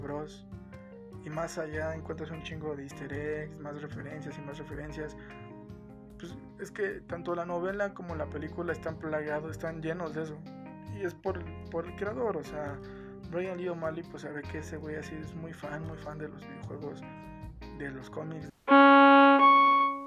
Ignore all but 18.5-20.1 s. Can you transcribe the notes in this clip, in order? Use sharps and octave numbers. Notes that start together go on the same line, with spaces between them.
C#4
C#6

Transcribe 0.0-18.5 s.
Bros. Y más allá encuentras un chingo de easter eggs, más referencias y más referencias. Pues es que tanto la novela como la película están plagados, están llenos de eso. Y es por, por el creador, o sea, Brian Lee O'Malley, pues sabe que ese güey así es muy fan, muy fan de los videojuegos, de los cómics,